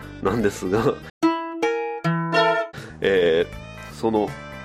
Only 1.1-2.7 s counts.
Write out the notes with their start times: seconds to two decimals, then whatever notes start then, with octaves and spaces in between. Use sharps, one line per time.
1.23 E4
1.62 A#4 G#5
2.04 E3
2.32 E4 A4 A#4